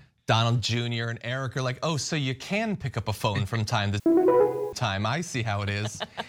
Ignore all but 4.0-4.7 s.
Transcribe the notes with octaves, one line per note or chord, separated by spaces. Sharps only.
E4
F#4
B4
G#4